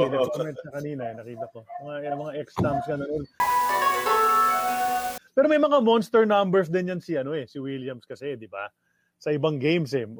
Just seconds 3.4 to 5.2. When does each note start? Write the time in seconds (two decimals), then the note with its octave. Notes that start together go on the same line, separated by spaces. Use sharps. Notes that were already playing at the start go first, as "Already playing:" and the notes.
Already playing: G#5 B5
3.50 B3
3.69 F#4 D5
3.82 C#5
3.89 F#4 B4
4.06 B3 A4 C#5
4.29 A4
4.48 F#4
4.68 B3
4.88 B3